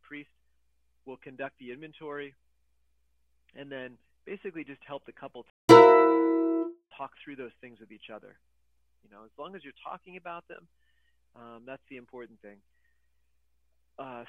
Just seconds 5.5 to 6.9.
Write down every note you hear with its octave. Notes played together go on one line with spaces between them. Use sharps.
E4 F#4 A#4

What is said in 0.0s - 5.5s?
priest will conduct the inventory, and then basically just help the couple